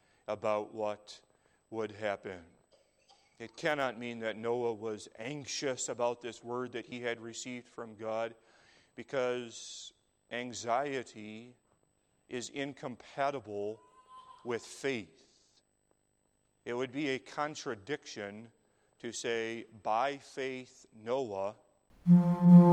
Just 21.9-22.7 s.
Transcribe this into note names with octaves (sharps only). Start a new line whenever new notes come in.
F3
F3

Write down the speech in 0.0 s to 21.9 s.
about what would happen. It cannot mean that Noah was anxious about this word that he had received from God because anxiety is incompatible with faith. It would be a contradiction to say, by faith, Noah